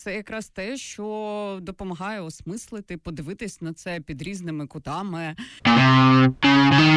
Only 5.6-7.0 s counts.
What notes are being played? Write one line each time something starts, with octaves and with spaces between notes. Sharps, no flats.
A#2
C3
C#3
C#3
D#3